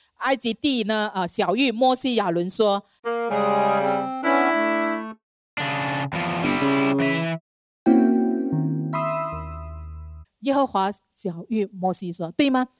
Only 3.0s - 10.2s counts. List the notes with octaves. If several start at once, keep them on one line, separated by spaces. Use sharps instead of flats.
A#3
C#3 G3 G#3 G#4
C4
B3 C#4 D4 E4
A3
C#3 D4
E2 F3
G1 G3 E4
C#3
E3 E5
A#3 C4 C#4 E4 F#4 G5
D#3
E5 B5 C6 D#6 E6
D#2